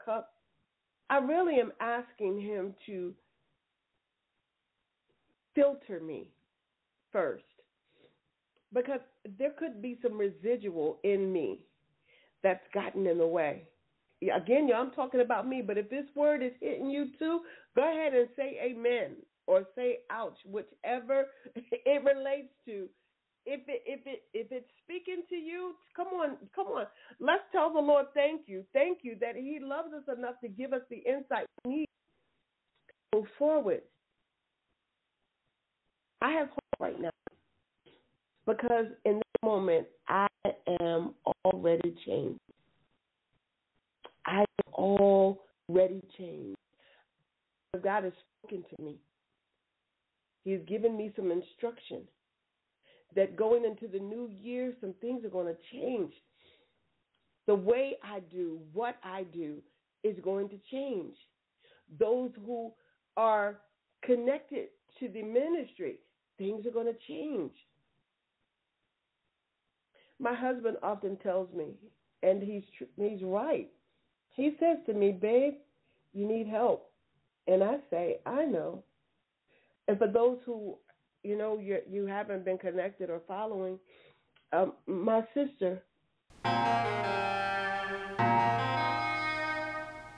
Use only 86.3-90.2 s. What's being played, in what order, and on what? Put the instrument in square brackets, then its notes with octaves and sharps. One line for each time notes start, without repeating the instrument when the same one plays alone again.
[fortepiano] A#2 [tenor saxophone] C4
[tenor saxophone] A#3
G#3
G3
[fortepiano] A#2
[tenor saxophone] A#3
C4
D#4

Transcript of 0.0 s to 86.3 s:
cup, I really am asking him to filter me first. Because there could be some residual in me that's gotten in the way. again, y'all, I'm talking about me, but if this word is hitting you too, go ahead and say amen or say ouch, whichever it relates to. If it if it if it's speaking to you, come on, come on. Let's tell the Lord thank you. Thank you that he loves us enough to give us the insight we need to move forward. I have hope right now because in this moment I am already changed. I am already changed. God has spoken to me. He's given me some instruction that going into the new year, some things are going to change. The way I do, what I do is going to change. Those who are connected to the ministry, things are going to change. My husband often tells me, and he's he's right. He says to me, "Babe, you need help," and I say, "I know." And for those who, you know, you you haven't been connected or following, um, my sister,